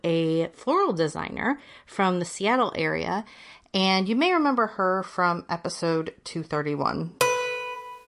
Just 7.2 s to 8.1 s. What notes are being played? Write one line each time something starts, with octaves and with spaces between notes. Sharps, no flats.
B4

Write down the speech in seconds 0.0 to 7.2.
a floral designer from the Seattle area. And you may remember her from episode 231.